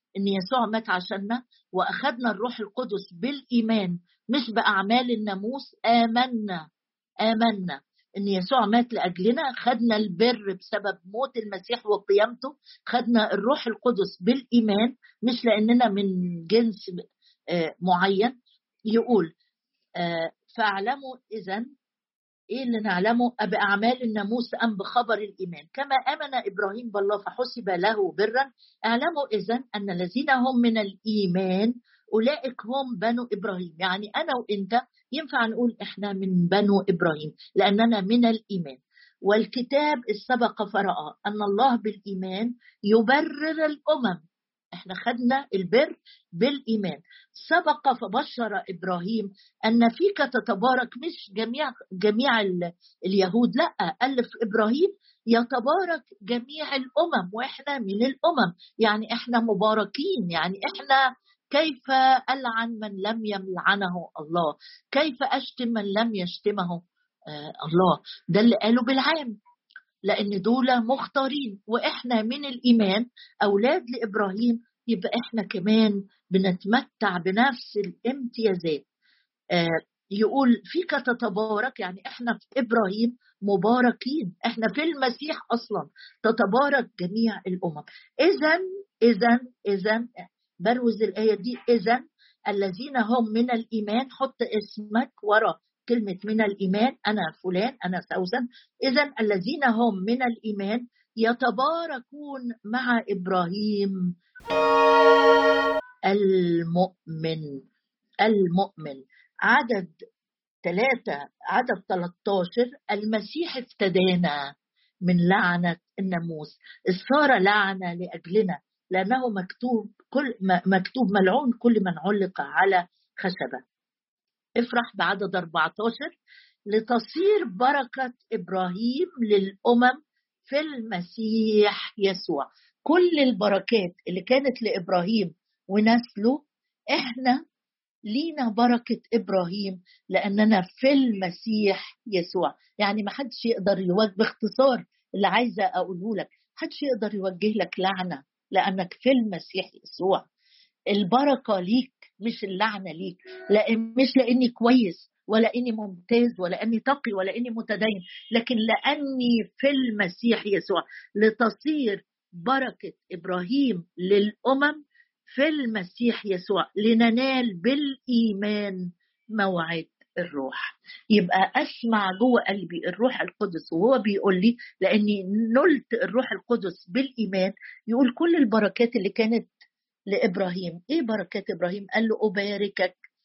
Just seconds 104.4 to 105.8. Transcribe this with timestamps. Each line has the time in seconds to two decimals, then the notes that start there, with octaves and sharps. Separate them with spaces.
104.51 C#4 A#4 D#5